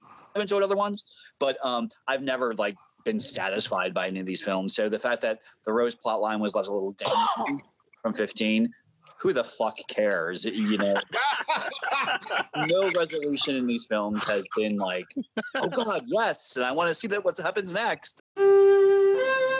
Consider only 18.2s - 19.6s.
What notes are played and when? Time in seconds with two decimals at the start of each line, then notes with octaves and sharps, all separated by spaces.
18.37 G4
19.18 C5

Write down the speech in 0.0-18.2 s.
enjoyed other ones. But um, I've never like been satisfied by any of these films. So the fact that the Rose plot line was left a little dangling from 15, who the fuck cares? You know, no resolution in these films has been like, oh god, yes, and I want to see that what happens next.